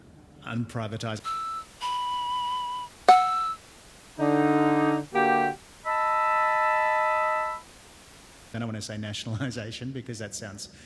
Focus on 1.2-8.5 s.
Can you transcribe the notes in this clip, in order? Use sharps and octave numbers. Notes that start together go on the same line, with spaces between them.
E6
B5
F#5 E6
D3 D#4
D3 A#3 F#4 G4
D#5 A5 B5 E6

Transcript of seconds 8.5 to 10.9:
I don't want to say nationalisation because that sounds